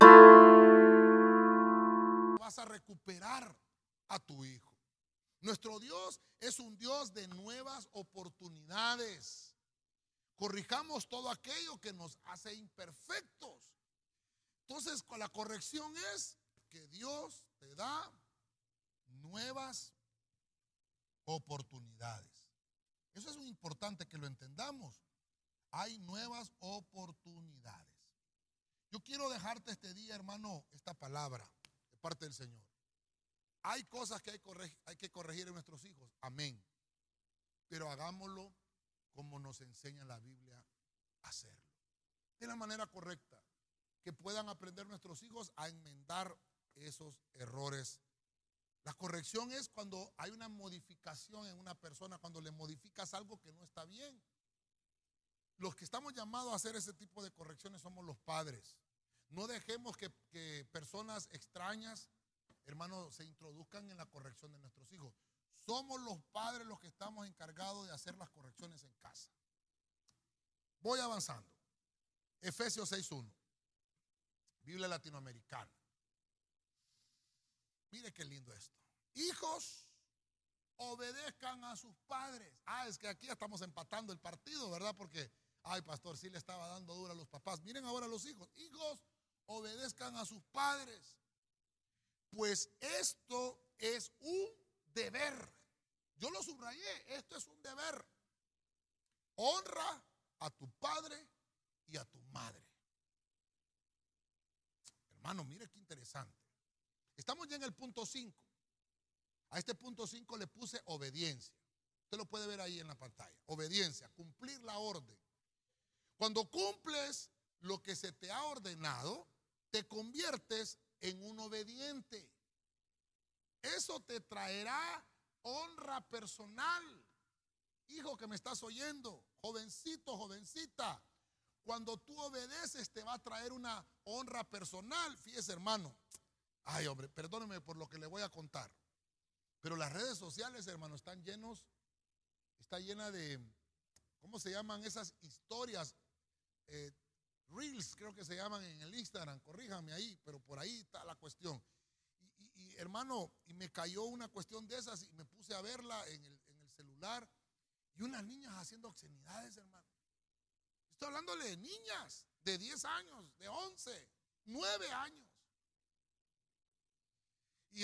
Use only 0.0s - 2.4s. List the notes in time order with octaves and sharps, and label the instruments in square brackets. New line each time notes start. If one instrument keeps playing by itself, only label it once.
[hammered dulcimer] A3 E4 F4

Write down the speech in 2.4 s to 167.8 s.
vas a recuperar a tu hijo. Nuestro Dios es un Dios de nuevas oportunidades. Corrijamos todo aquello que nos hace imperfectos. Entonces, con la corrección es que Dios te da nuevas oportunidades. Eso es muy importante que lo entendamos. Hay nuevas oportunidades. Yo quiero dejarte este día, hermano, esta palabra de parte del Señor. Hay cosas que hay, que corregir en nuestros hijos, amén. Pero hagámoslo como nos enseña la Biblia a hacerlo. De la manera correcta, que puedan aprender nuestros hijos a enmendar esos errores. La corrección es cuando hay una modificación en una persona, cuando le modificas algo que no está bien. Los que estamos llamados a hacer ese tipo de correcciones somos los padres. No dejemos que, que personas extrañas hermanos, se introduzcan en la corrección de nuestros hijos. Somos los padres los que estamos encargados de hacer las correcciones en casa. Voy avanzando. Efesios 6.1. Biblia latinoamericana. Mire qué lindo esto. Hijos, obedezcan a sus padres. Ah, es que aquí estamos empatando el partido, ¿verdad? Porque, ay, pastor, sí le estaba dando dura a los papás. Miren ahora los hijos. Hijos, obedezcan a sus padres pues esto es un deber. Yo lo subrayé, esto es un deber. Honra a tu padre y a tu madre. Hermano, mire qué interesante. Estamos ya en el punto 5. A este punto 5 le puse obediencia. Usted lo puede ver ahí en la pantalla. Obediencia, cumplir la orden. Cuando cumples lo que se te ha ordenado, te conviertes en un obediente. Eso te traerá honra personal. Hijo que me estás oyendo, jovencito, jovencita, cuando tú obedeces te va a traer una honra personal. Fíjese, hermano. Ay, hombre, perdóneme por lo que le voy a contar. Pero las redes sociales, hermano, están llenos, está llena de, ¿cómo se llaman esas historias? Eh, Reels creo que se llaman en el Instagram, corríjame ahí, pero por ahí está la cuestión. Y, hermano, y me cayó una cuestión de esas y me puse a verla en el, en el celular y unas niñas haciendo obscenidades, hermano. Estoy hablándole de niñas de 10 años, de 11, 9 años. Y